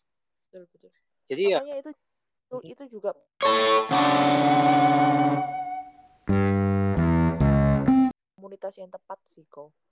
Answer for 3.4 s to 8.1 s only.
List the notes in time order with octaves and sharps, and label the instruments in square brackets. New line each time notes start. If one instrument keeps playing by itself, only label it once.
[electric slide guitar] A4 C#5
[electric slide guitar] C#3 D4 [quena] F#5
[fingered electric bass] G2
E2
C#2
C4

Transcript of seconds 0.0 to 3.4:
Betul betul. Jadi ya Makanya ya itu itu juga